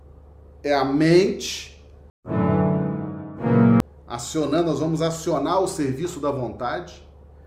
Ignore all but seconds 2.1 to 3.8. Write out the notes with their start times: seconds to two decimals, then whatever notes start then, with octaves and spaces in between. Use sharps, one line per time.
2.26 F#2 A2 D3 E3
2.62 G#2
3.38 A#2 C#3 E3 F#3 A#3 B3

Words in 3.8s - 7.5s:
acionando, nós vamos acionar o serviço da vontade